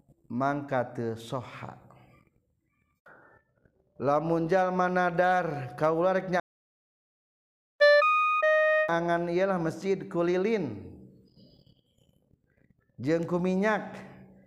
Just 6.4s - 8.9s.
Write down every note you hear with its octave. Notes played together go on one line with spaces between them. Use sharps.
D5
D#6
D#5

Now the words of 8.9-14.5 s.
angan ialah masjid kulilin. Jengku minyak.